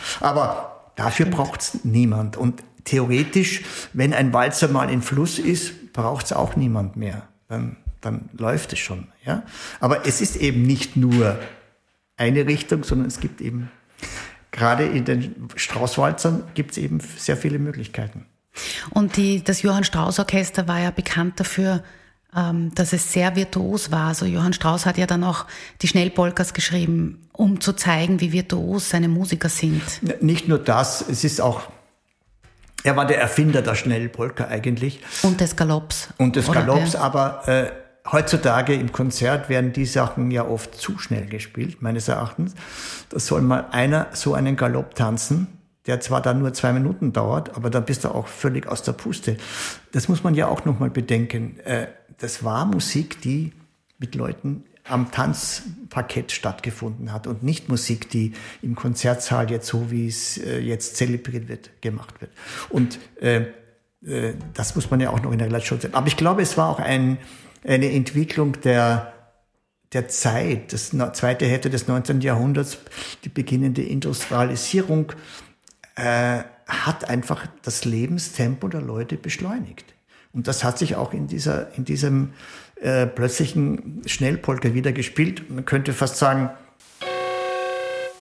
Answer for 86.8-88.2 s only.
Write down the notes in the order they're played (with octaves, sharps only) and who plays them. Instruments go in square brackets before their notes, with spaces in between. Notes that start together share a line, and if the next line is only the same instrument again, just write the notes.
[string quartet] F#4 [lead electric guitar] C5 C#5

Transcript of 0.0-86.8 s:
Aber dafür braucht es niemand. Und theoretisch, wenn ein Walzer mal in Fluss ist, braucht es auch niemand mehr. Dann, dann läuft es schon. Ja? Aber es ist eben nicht nur eine Richtung, sondern es gibt eben, gerade in den Straußwalzern gibt es eben sehr viele Möglichkeiten. Und die, das Johann Strauss Orchester war ja bekannt dafür, ähm, dass es sehr virtuos war. Also Johann Strauss hat ja dann auch die Schnellpolkas geschrieben, um zu zeigen, wie virtuos seine Musiker sind. Nicht nur das, es ist auch er war der Erfinder der Schnellpolka eigentlich. Und des Galopps. Und des Galopps, aber äh, heutzutage im Konzert werden die Sachen ja oft zu schnell gespielt, meines Erachtens. Da soll mal einer so einen Galopp tanzen, der zwar dann nur zwei Minuten dauert, aber dann bist du auch völlig aus der Puste. Das muss man ja auch nochmal bedenken. Äh, das war Musik, die mit Leuten am Tanzparkett stattgefunden hat und nicht Musik, die im Konzertsaal jetzt so, wie es äh, jetzt zelebriert wird, gemacht wird. Und äh, äh, das muss man ja auch noch in der Relation sehen. Aber ich glaube, es war auch ein, eine Entwicklung der, der Zeit, das zweite Hälfte des 19. Jahrhunderts, die beginnende Industrialisierung, äh, hat einfach das Lebenstempo der Leute beschleunigt. Und das hat sich auch in dieser, in diesem äh, plötzlichen Schnellpolka wieder gespielt. Man könnte fast sagen,